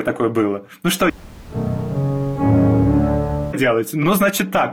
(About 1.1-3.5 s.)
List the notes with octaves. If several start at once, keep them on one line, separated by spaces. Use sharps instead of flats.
F#2 B2 D#3 A3
C#3
E2 A2 D#3 F#3 C#4
D2 D3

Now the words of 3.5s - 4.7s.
делать? Ну, значит так,